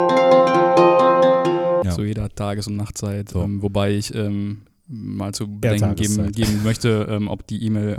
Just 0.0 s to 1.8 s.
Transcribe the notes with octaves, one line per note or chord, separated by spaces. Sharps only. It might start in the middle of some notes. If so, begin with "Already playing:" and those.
Already playing: F3 G5
C4
F5
C4
G5
F3
F3 D#5
C4
C4
F3